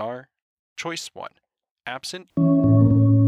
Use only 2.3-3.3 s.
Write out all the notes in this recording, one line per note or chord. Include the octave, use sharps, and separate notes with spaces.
E3 C#4
A2 C#4
A#3
A2 C#4